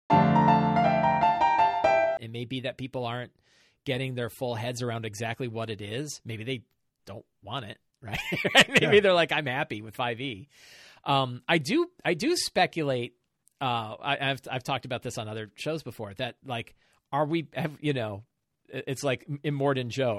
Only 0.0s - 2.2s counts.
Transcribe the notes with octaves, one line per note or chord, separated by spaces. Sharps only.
F2 D3 A3 D4 F5 A5
A#5
F5 A5
F5
E5 G5
G5 A#5
F5 A5
G5 A#5
F5 A5
E5 G5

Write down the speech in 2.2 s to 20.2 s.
It may be that people aren't getting their full heads around exactly what it is. Maybe they don't want it, right? Maybe yeah. they're like, I'm happy with 5e. Um, I do, I do speculate. Uh, I, have I've talked about this on other shows before. That like, are we have you know, it's like Immortan Joe.